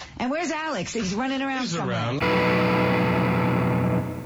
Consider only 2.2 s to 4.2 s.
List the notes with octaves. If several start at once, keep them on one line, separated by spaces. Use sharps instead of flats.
F2 B2 F#3 A3 D#4 B4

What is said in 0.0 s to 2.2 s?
And where's Alex? He's running around He's somewhere. around.